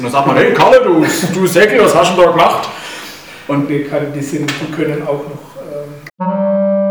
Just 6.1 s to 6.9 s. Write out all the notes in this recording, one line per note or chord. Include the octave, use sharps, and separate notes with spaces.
F#3
G3